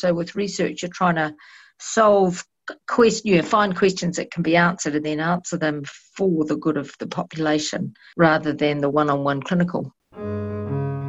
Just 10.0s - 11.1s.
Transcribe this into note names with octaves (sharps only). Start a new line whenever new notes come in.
G2 G#3
C#3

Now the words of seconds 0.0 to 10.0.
So with research, you're trying to solve quest, you know, find questions that can be answered and then answer them for the good of the population rather than the one-on-one clinical.